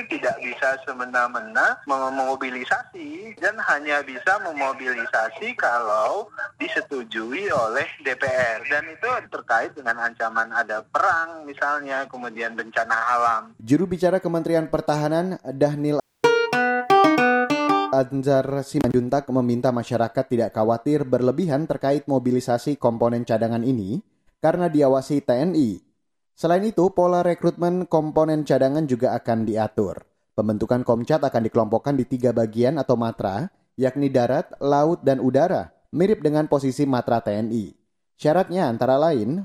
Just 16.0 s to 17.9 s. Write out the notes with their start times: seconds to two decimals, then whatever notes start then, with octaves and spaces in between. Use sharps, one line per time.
16.24 A#4
16.53 B3
16.90 G4
17.04 D#4
17.18 B3
17.50 D4
17.69 G4